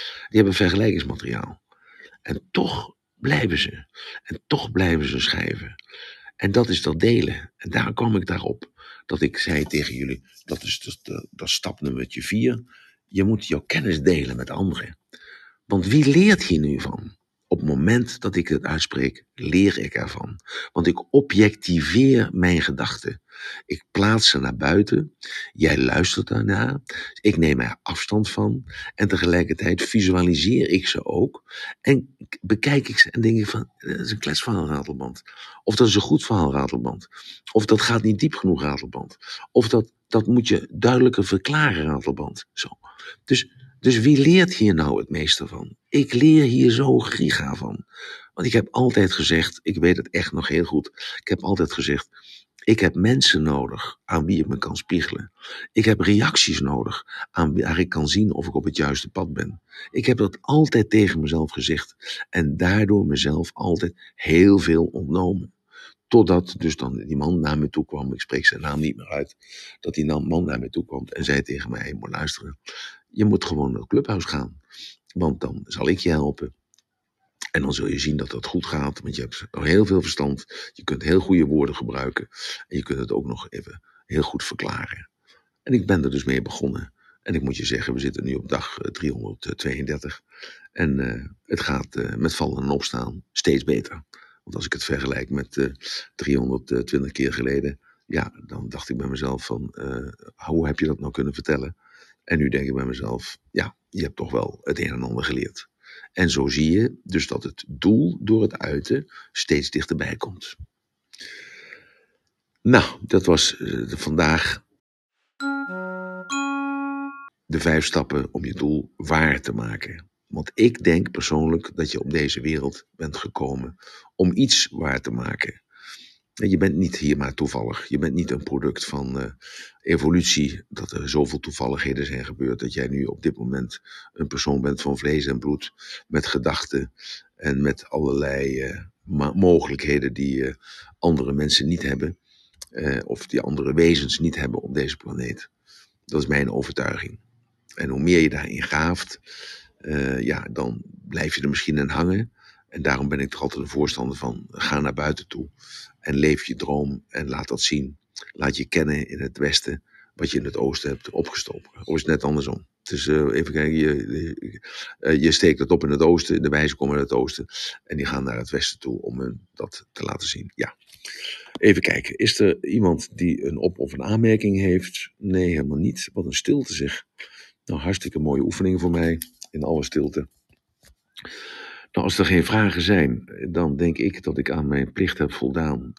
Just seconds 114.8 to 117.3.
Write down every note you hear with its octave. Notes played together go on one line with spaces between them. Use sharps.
C#4 F6
F#3
C#4 C#6 F6 D#7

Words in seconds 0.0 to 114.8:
Die hebben vergelijkingsmateriaal. En toch blijven ze. En toch blijven ze schrijven. En dat is dat delen. En daar kwam ik daarop. Dat ik zei tegen jullie, dat is dat, dat stap nummertje vier. Je moet jouw kennis delen met anderen. Want wie leert hier nu van? Op het moment dat ik het uitspreek, leer ik ervan. Want ik objectiveer mijn gedachten. Ik plaats ze naar buiten. Jij luistert daarna. Ik neem er afstand van. En tegelijkertijd visualiseer ik ze ook. En bekijk ik ze en denk ik van, dat is een kletsverhaal ratelband. Of dat is een goed verhaal ratelband. Of dat gaat niet diep genoeg ratelband. Of dat, dat moet je duidelijker verklaren ratelband. Zo. Dus dus wie leert hier nou het meeste van? Ik leer hier zo giga van. Want ik heb altijd gezegd, ik weet het echt nog heel goed. Ik heb altijd gezegd, ik heb mensen nodig aan wie ik me kan spiegelen. Ik heb reacties nodig aan waar ik kan zien of ik op het juiste pad ben. Ik heb dat altijd tegen mezelf gezegd en daardoor mezelf altijd heel veel ontnomen. Totdat dus dan die man naar me toe kwam, ik spreek zijn naam niet meer uit, dat die man naar me toe kwam en zei tegen mij, hey, luisteren, je moet gewoon naar het clubhuis gaan. Want dan zal ik je helpen. En dan zul je zien dat dat goed gaat, want je hebt heel veel verstand. Je kunt heel goede woorden gebruiken. En je kunt het ook nog even heel goed verklaren. En ik ben er dus mee begonnen. En ik moet je zeggen, we zitten nu op dag 332. Eh, en uh, het gaat uh, met vallen en opstaan steeds beter. Want als ik het vergelijk met uh, 320 keer geleden, ja, dan dacht ik bij mezelf van, hoe heb je dat nou kunnen vertellen? En nu denk ik bij mezelf, ja, je hebt toch wel het een en ander geleerd. En zo zie je dus dat het doel door het uiten steeds dichterbij komt. Nou, dat was uh, vandaag